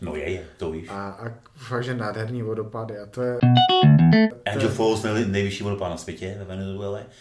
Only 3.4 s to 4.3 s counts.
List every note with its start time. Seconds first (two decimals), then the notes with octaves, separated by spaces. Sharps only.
3.43 B2
3.57 F#5
3.69 F#4
3.83 D2
3.99 E2
4.13 A3